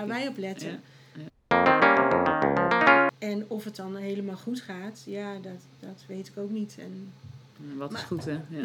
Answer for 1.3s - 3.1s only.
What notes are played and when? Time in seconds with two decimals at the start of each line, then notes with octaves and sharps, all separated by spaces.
1.51 F2 A#3
1.66 D#3 C4
1.82 G3 A#3 C#4
1.97 C3
2.11 F2
2.26 D#3
2.42 C#2
2.57 F3
2.71 A#3
2.81 D#4
2.86 C#3 C#4 F4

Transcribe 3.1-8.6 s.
En of het dan helemaal goed gaat, ja, dat, dat weet ik ook niet. En, En Wat is goed, hè? Ja.